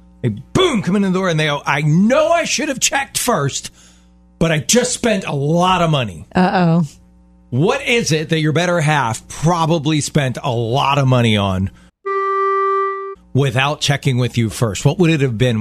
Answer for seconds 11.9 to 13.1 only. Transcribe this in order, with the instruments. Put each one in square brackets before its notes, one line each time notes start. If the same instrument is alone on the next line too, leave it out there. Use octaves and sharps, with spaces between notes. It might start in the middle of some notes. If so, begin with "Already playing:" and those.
[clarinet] G4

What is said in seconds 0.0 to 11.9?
They boom, come in the door and they go, I know I should have checked first, but I just spent a lot of money. Uh oh. What is it that your better half probably spent a lot of money on